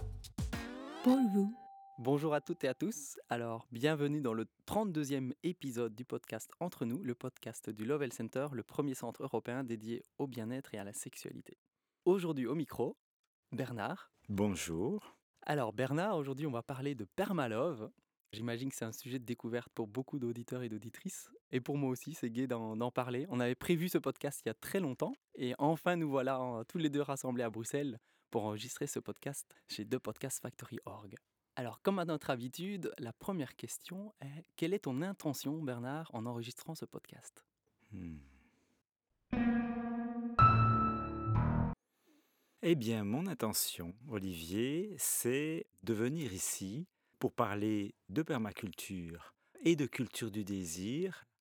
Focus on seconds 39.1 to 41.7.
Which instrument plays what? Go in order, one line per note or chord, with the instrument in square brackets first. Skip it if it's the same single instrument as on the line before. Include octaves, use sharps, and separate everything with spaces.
[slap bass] A#3 B3
[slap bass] D2 A2 [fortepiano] E6
[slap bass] D#1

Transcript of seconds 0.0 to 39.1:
Pour vous. Bonjour à toutes et à tous. Alors, bienvenue dans le 32e épisode du podcast Entre nous, le podcast du Lovell Center, le premier centre européen dédié au bien-être et à la sexualité. Aujourd'hui au micro, Bernard. Bonjour. Alors Bernard, aujourd'hui on va parler de permalove. J'imagine que c'est un sujet de découverte pour beaucoup d'auditeurs et d'auditrices. Et pour moi aussi, c'est gai d'en parler. On avait prévu ce podcast il y a très longtemps. Et enfin, nous voilà tous les deux rassemblés à Bruxelles pour enregistrer ce podcast chez Podcast Factory Org. Alors, comme à notre habitude, la première question est quelle est ton intention, Bernard, en enregistrant ce podcast? Hmm.